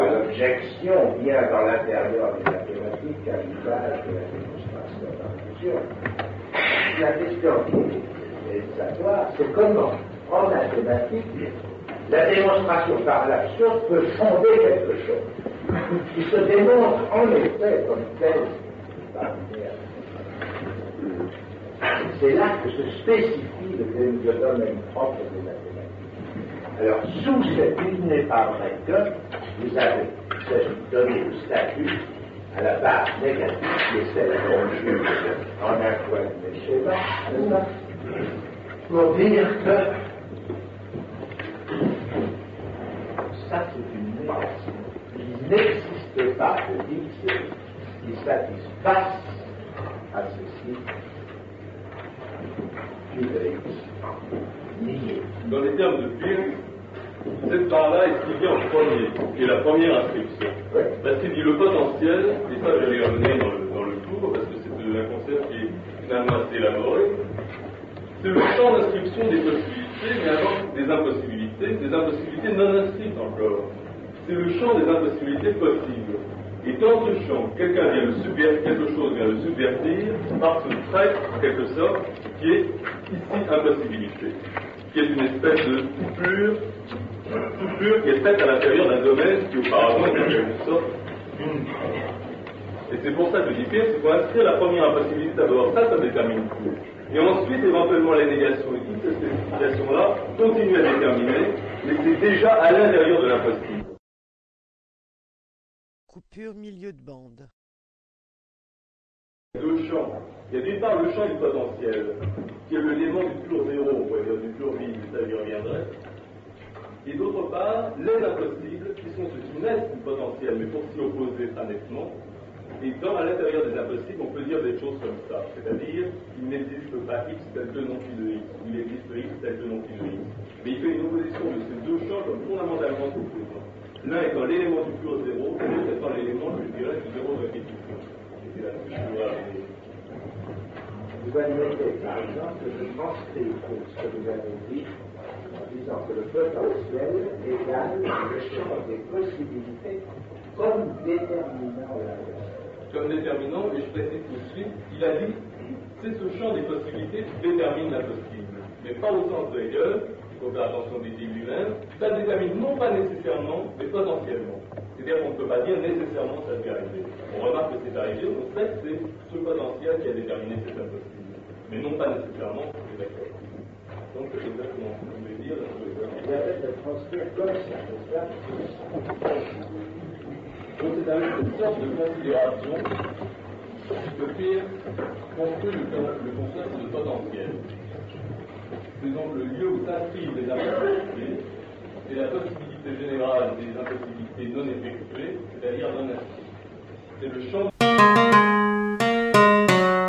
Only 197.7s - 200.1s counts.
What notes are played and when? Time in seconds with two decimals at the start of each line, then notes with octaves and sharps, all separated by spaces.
197.81 A#3
197.98 G#3
198.16 A#3
198.32 G#3
199.00 A#3
199.34 G#3
199.68 F#3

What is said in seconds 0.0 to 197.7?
l'objection vient dans l'intérieur des mathématiques à l'usage de la démonstration d'infusion. La question qui est de savoir, c'est comment, en mathématiques, la démonstration par l'absurde peut fonder quelque chose qui se démontre en effet comme tel par c'est là que se spécifie le, domaine propre des mathématiques. Alors, sous cette pas vrai que vous avez donné le statut à la base négative qui est celle qu'on juge en un point de mes schémas, pour dire que ça c'est une négation. N'existe pas de X qui satisfasse à ceci dans les termes de Pire, cette part-là est ce qui vient en premier, qui est la première inscription. Parce qu'il dit le potentiel, et ça je vais y revenir dans le, dans le cours, parce que c'est un concept qui est finalement assez élaboré, c'est le champ d'inscription des possibilités, mais avant des impossibilités, des impossibilités non inscrites encore. C'est le champ des impossibilités possibles. Et dans ce champ, quelqu'un vient le subvertir, quelque chose vient le subvertir par ce trait, en quelque sorte, qui est ici impossibilité, qui est une espèce de coupure, coupure qui est faite à l'intérieur d'un domaine qui auparavant était en quelque sorte une. Et c'est pour ça que je dis c'est pour inscrire la première impossibilité d'abord, ça, ça détermine tout. Et ensuite, éventuellement, les négations et toutes ces spécifications-là continuent à déterminer, mais c'est déjà à l'intérieur de l'impossible. Coupure milieu de bande. Deux champs. Il y a d'une part le champ du potentiel, qui est l'élément du pur zéro, on pourrait dire du pur vide, ça y reviendrait. Et d'autre part, les impossibles, qui sont ceux qui naissent du potentiel, mais pour s'y opposer très nettement. Et dans, à l'intérieur des impossibles, on peut dire des choses comme ça. C'est-à-dire, il n'existe pas X tel que non de X. Il existe X tel que non de X. Mais il fait une opposition de ces deux champs comme fondamentalement opposants. L'un étant l'élément du pur zéro, l'autre étant l'élément, je dirais, du zéro de que arriver. Vous admettez, par exemple, que je transcris ce que vous avez dit en disant que le potentiel égale le champ des possibilités comme déterminant la Comme déterminant, et je précise tout de suite, il a dit c'est ce champ des possibilités qui détermine la possible. Mais pas au sens de Hegel, des dit lui-même, ça détermine non pas nécessairement, mais potentiellement. C'est-à-dire qu'on ne peut pas dire nécessairement ça devait arriver. On remarque que c'est arrivé, on sait que c'est ce potentiel qui a déterminé cet impossible. Mais non pas nécessairement, c'est d'accord. Donc c'est exactement ce que je voulais dire. il peut-être être transcrire comme ça, Donc c'est avec cette sorte de considération que Pierre construit le concept de potentiel. Le lieu où s'inscrivent les impossibilités et la possibilité générale des impossibilités non effectuées, c'est-à-dire non inscrites. C'est le champ